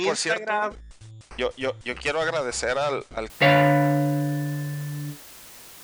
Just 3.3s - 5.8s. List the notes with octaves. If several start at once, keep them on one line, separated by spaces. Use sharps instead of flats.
D3 B4 C#5 F5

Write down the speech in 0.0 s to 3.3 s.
y por cierto, Instagram. yo, yo, yo quiero agradecer al, al